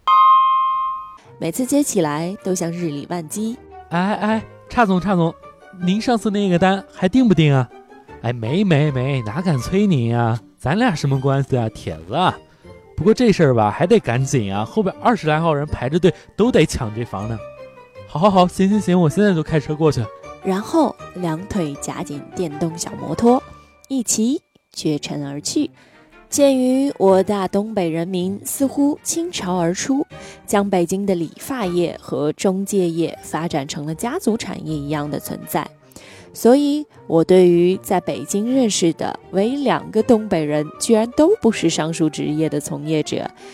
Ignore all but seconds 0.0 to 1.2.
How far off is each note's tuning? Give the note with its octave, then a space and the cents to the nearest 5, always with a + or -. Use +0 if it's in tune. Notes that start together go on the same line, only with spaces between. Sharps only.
C6 +20 D#6 +10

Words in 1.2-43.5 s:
每次接起来都像日理万机。哎哎，差总差总，您上次那个单还定不定啊？哎，没没没，哪敢催您呀？咱俩什么关系啊，铁子？不过这事儿吧，还得赶紧啊，后边二十来号人排着队，都得抢这房呢。好好好，行行行，我现在就开车过去。然后两腿夹紧电动小摩托，一骑绝尘而去。鉴于我大东北人民似乎倾巢而出，将北京的理发业和中介业发展成了家族产业一样的存在，所以我对于在北京认识的唯两个东北人居然都不是上述职业的从业者